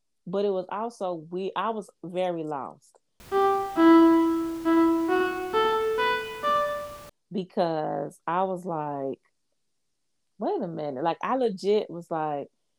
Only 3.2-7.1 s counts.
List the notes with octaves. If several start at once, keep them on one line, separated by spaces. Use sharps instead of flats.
G4
E4
E4
F#4
A4
B4
D5